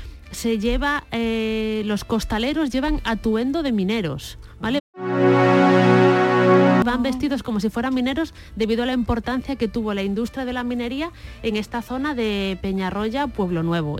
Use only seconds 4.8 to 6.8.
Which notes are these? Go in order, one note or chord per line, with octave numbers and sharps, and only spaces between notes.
B2 F#3 C#4 F#4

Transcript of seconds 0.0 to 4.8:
se lleva, eh, los costaleros llevan atuendo de mineros, ¿vale?